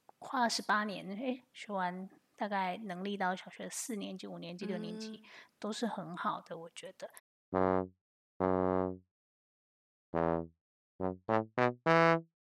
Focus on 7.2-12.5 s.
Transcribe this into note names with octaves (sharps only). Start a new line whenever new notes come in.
F#2
F#2
E2
F#2
A2
B2
E3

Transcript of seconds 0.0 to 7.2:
花了十八年，哎，学完大概能力到小学四年级、五年级、六年级、都是很好的，我觉得。